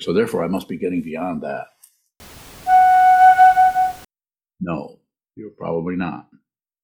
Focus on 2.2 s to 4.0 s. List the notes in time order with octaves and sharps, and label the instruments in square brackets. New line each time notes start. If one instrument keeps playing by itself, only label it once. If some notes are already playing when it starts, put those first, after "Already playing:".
[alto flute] F#5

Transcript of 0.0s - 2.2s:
So therefore, I must be getting beyond that.